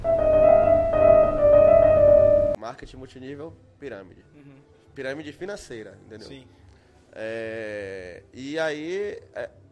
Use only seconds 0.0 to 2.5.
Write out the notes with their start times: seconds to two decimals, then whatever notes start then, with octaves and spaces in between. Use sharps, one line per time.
0.04 E5
0.19 D#5
0.33 D#5
0.43 E5
0.49 F5
0.63 E5
0.93 D#5
1.01 E5
1.08 D#5
1.23 D#5
1.38 D5
1.53 D#5
1.67 E5
1.82 D#5
1.96 D5
2.08 D#5
2.17 D5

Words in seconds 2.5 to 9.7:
Marketing multinível, pirâmide. Pirâmide financeira, entendeu? Sim. É, e aí, é,